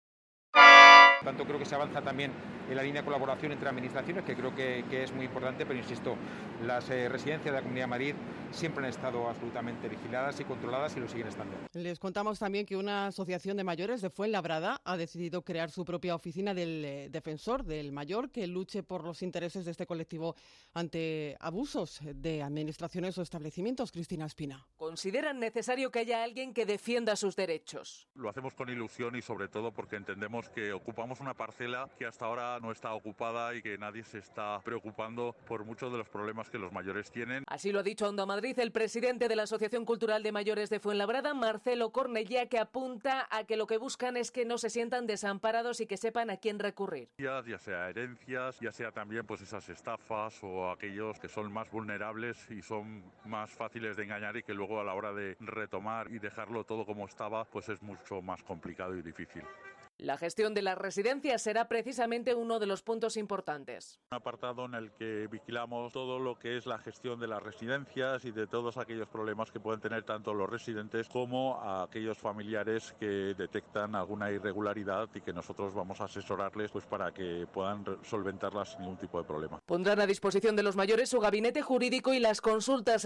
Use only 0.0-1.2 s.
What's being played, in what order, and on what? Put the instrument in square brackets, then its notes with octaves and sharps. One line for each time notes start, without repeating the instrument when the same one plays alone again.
[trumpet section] B3 D4 C#5 F5 B5 D6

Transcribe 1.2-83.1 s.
tanto, creo que se avanza también en la línea de colaboración entre administraciones, que creo que, es muy importante, pero insisto, las eh, residencias de la Comunidad de Madrid siempre han estado absolutamente vigiladas y controladas y lo siguen estando. Les contamos también que una asociación de mayores de Fuenlabrada ha decidido crear su propia oficina del eh, defensor del mayor que luche por los intereses de este colectivo ante abusos de administraciones o establecimientos. Cristina Espina. Consideran necesario que haya alguien que defienda sus derechos. Lo hacemos con ilusión y sobre todo porque entendemos que ocupamos una parcela que hasta ahora no está ocupada y que nadie se está preocupando por muchos de los problemas que los mayores tienen. Así lo ha dicho Onda Madrid el presidente de la Asociación Cultural de Mayores de Fuenlabrada, Marcelo Cornellá, que apunta a que lo que buscan es que no se sientan desamparados y que sepan a quién recurrir. Ya sea herencias, ya sea también pues esas estafas o aquellos que son más vulnerables y son más fáciles de engañar y que luego a la hora de retomar y dejarlo todo como estaba, pues es mucho más complicado y difícil. La gestión de las residencias será precisamente uno de los puntos importantes. Un apartado en el que vigilamos todo lo que es la gestión de las residencias y de todos aquellos problemas que pueden tener tanto los residentes como aquellos familiares que detectan alguna irregularidad y que nosotros vamos a asesorarles pues para que puedan solventarlas sin ningún tipo de problema. Pondrán a disposición de los mayores su gabinete jurídico y las consultas